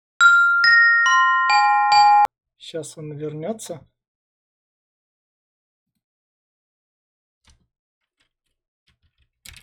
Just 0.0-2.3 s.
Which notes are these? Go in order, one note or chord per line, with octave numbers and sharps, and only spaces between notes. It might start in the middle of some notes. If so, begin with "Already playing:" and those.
F6
A#6
C6
G#5
G#5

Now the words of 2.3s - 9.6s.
Сейчас он вернется.